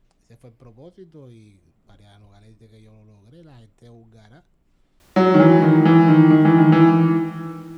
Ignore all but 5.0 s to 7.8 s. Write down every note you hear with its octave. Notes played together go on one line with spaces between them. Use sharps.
F#3
D#3
E3
D#3
E3
D#3
D#3
E3
D#3
E3